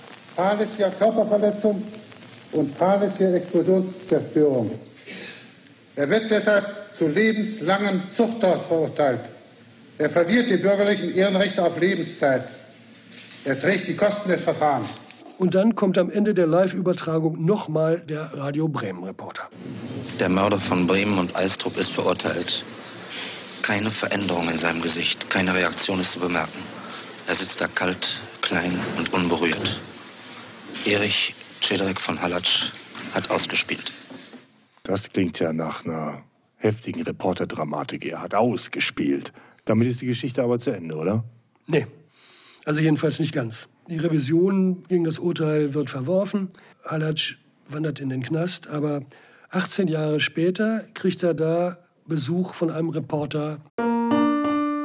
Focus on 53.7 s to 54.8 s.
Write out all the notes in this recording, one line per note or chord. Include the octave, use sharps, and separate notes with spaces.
A#3
D4
D4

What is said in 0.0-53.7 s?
fahrlässiger Körperverletzung und fahrlässiger Explosionszerstörung. Er wird deshalb zu lebenslangen Zuchthaus verurteilt. Er verliert die bürgerlichen Ehrenrechte auf Lebenszeit. Er trägt die Kosten des Verfahrens. Und dann kommt am Ende der Live-Übertragung nochmal der Radio Bremen-Reporter. Der Mörder von Bremen und Eistrup ist verurteilt. Keine Veränderung in seinem Gesicht, keine Reaktion ist zu bemerken. Er sitzt da kalt, klein und unberührt. Erich Cedric von Hallatsch hat ausgespielt. Das klingt ja nach einer heftigen Reporterdramatik. Er hat ausgespielt. Damit ist die Geschichte aber zu Ende, oder? Nee. Also jedenfalls nicht ganz. Die Revision gegen das Urteil wird verworfen. Hallatsch wandert in den Knast, aber 18 Jahre später kriegt er da Besuch von einem Reporter